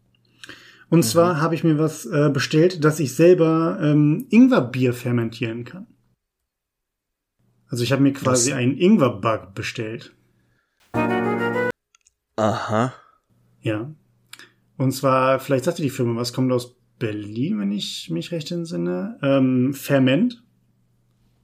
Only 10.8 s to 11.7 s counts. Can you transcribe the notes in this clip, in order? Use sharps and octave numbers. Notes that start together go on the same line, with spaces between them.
A#2 F#3 A#3 D4 D#4 F4
F#4
G#4
A#4
B4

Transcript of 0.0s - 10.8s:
Und zwar habe ich mir was äh, bestellt, dass ich selber ähm, Ingwerbier fermentieren kann. Also ich habe mir quasi Was? einen Ingwerbug bestellt.